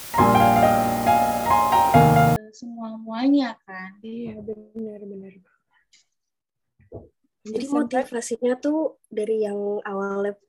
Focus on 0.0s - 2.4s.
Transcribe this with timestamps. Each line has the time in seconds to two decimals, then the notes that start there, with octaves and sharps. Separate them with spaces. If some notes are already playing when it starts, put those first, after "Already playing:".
0.14 A#5
0.18 A#1 A#2 G3 A#3 G#5 C6
0.35 G5
0.40 F5 G#5
0.56 F5
0.63 D#5 G5
1.06 F5 G#5
1.46 A#5
1.50 G#5 C6
1.72 G5 A#5
1.94 F1 D#2 D#3 A#3 F5 G#5
2.16 F5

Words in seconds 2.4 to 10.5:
semua muanya kan iya benar benar jadi motivasinya tuh dari yang awalnya